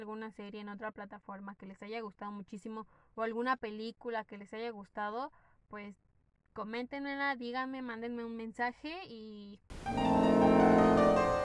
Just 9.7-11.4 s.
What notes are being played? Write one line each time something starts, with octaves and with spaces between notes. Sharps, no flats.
A#1 A#2 A3 C4 D#4 G5
A#5
A5
A#5
G5
F#5
D#5
D5
C5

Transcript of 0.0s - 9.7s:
alguna serie en otra plataforma que les haya gustado muchísimo o alguna película que les haya gustado, pues coméntenmela, díganme, mándenme un mensaje y